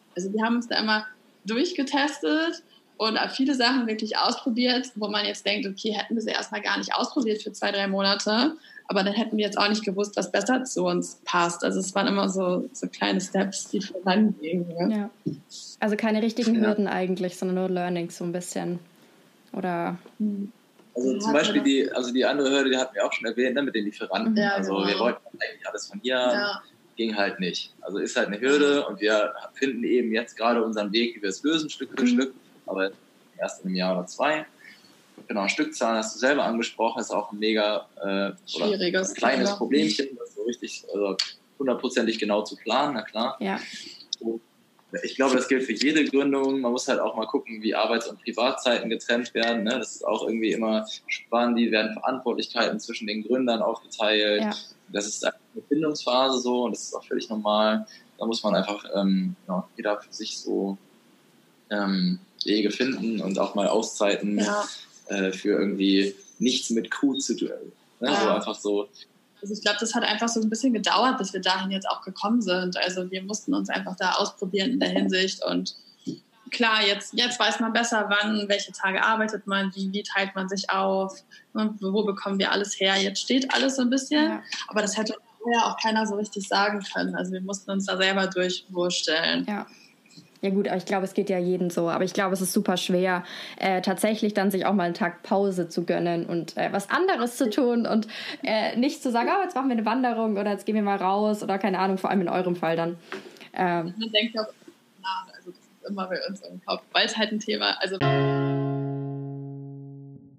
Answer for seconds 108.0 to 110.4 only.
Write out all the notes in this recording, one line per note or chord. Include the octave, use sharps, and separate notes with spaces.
C#3 F4 E5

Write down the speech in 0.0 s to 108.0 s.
also wir haben uns da immer durchgetestet und viele Sachen wirklich ausprobiert, wo man jetzt denkt, okay, hätten wir sie erstmal gar nicht ausprobiert für zwei, drei Monate, aber dann hätten wir jetzt auch nicht gewusst, was besser zu uns passt. Also es waren immer so, so kleine Steps, die vorangehen. Ja. ja. Also keine richtigen ja. Hürden eigentlich, sondern nur Learnings so ein bisschen. Oder. Also zum Beispiel die, also die andere Hürde, die hatten wir auch schon erwähnt, ne, mit den Lieferanten. Ja, also genau. wir wollten eigentlich alles von hier haben, ging halt nicht. Also ist halt eine Hürde und wir finden eben jetzt gerade unseren Weg, wie wir es lösen, Stück für mhm. Stück aber erst in einem Jahr oder zwei. Genau, Stückzahlen hast du selber angesprochen, ist auch ein mega äh, Schwieriges, kleines Thema. Problemchen, das so richtig also hundertprozentig genau zu planen, na klar. Ja. Ich glaube, das gilt für jede Gründung. Man muss halt auch mal gucken, wie Arbeits- und Privatzeiten getrennt werden. Ne? Das ist auch irgendwie immer spannend. Wie werden Verantwortlichkeiten zwischen den Gründern aufgeteilt. Ja. Das ist eine Bindungsphase so und das ist auch völlig normal. Da muss man einfach ähm, ja, jeder für sich so ähm, Wege finden und auch mal Auszeiten ja. Äh, für irgendwie nichts mit Kuh zu tun. Ne? Ja. So einfach so. Also ich glaube, das hat einfach so ein bisschen gedauert, bis wir dahin jetzt auch gekommen sind. Also wir mussten uns einfach da ausprobieren in der Hinsicht und klar, jetzt, jetzt weiß man besser, wann, welche Tage arbeitet man, wie, wie teilt man sich auf, ne, wo bekommen wir alles her. Jetzt steht alles so ein bisschen, ja. aber das hätte vorher auch keiner so richtig sagen können. Also wir mussten uns da selber durchwursteln. Ja. Ja gut, aber ich glaube, es geht ja jedem so. Aber ich glaube, es ist super schwer, äh, tatsächlich dann sich auch mal einen Tag Pause zu gönnen und äh, was anderes zu tun und äh, nicht zu sagen, oh, jetzt machen wir eine Wanderung oder jetzt gehen wir mal raus oder keine Ahnung, vor allem in eurem Fall dann. Ähm. Man denkt auch nach, also das ist immer bei uns im Kopf, weil es halt ein Thema, also